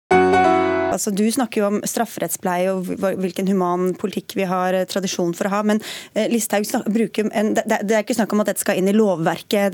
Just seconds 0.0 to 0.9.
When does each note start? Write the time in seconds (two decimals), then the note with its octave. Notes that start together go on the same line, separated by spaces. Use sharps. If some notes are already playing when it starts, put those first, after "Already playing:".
0.11 F#2 F#3 F#4 F#5
0.33 F#4 F#5
0.44 E4 E5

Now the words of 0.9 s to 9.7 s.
Altså, du snakker jo om strafferettspleie og hvilken human politikk vi har uh, tradisjon for å ha. Men Listhaug bruker en, det, det, er ikke snakk om at dette skal inn i lovverket,